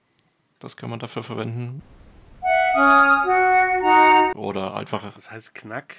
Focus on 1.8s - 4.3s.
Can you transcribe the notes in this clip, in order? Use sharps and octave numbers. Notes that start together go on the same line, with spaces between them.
E5 F#5
C#4 D#6 F6
F#4
D#4 F#4 A#5